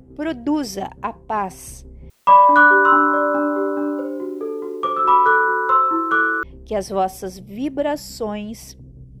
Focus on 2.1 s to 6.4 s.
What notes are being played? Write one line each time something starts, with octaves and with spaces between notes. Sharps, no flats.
D5 B5 D6
D4
D6 F#6
G4
C6 E6
D4
D5
D4
G4
D4
C5
F#4
A4
F#4
C5 D6
E6
F#4 B5 D6
A4 D6 F#6
F#4
C5 C6 E6
E4
A4 D6 F#6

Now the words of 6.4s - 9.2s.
que as vossas vibrações,